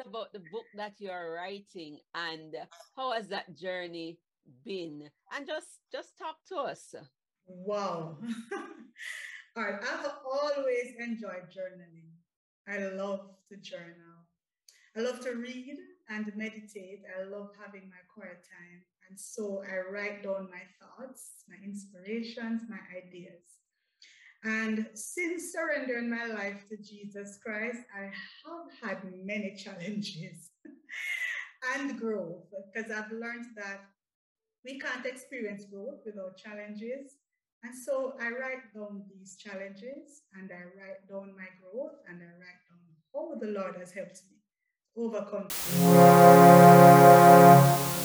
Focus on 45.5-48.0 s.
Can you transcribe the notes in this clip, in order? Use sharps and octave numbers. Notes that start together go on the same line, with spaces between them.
C#3 F3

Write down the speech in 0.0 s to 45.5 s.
about the book that you're writing and how has that journey been? And just just talk to us. Wow. All right, I've always enjoyed journaling. I love to journal. I love to read and meditate. I love having my quiet time. And so I write down my thoughts, my inspirations, my ideas. And since surrendering my life to Jesus Christ, I have had many challenges and growth because I've learned that we can't experience growth without challenges. And so I write down these challenges and I write down my growth and I write down how the Lord has helped me overcome